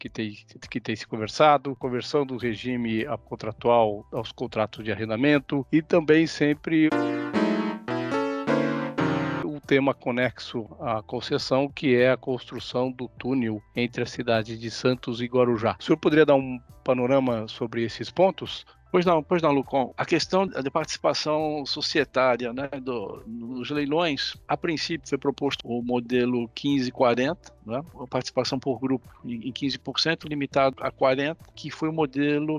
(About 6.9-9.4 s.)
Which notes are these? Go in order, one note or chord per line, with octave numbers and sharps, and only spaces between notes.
B2 D4 F4 A#4
F#3 G#3 A3 D#4 E4
B2 E4
C#4 A4
D3 A#3 C#4 E4 B4 C5
F#2 C3 D#3 F3 C#4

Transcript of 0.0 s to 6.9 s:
que tem, que tem se conversado, conversão do regime contratual aos contratos de arrendamento e também sempre